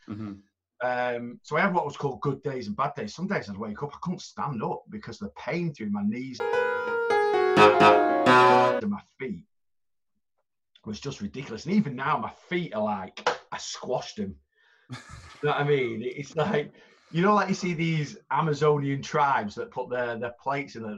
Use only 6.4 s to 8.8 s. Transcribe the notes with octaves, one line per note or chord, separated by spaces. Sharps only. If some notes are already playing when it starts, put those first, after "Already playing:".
Already playing: G#4 A#4 B4
B4
A#4
G#4
F#4
G#2
F4
G#2
D#4
C#4
B2
C#4
B3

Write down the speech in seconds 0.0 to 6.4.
Mm-hmm. Um, so I had what was called good days and bad days. Some days I'd wake up, I couldn't stand up because the pain through my knees